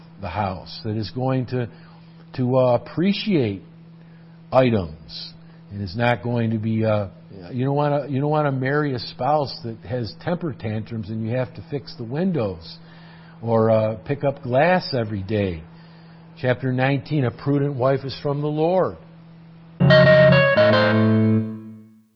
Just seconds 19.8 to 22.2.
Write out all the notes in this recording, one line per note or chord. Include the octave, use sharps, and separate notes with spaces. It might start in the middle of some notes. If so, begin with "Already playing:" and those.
Already playing: F2 C#3 F#3
D#5
D#5
C#5
A2 A3 D#5
C5